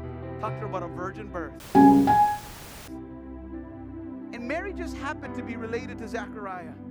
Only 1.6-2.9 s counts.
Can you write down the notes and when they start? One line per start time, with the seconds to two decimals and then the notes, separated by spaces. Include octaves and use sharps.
1.75 C#2 C#3 G3 G#5
2.07 G#5